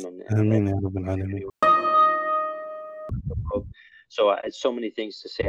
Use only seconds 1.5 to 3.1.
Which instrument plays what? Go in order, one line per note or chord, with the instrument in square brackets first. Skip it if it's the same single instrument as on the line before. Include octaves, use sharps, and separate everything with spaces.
[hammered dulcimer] D#5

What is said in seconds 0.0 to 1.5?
And, and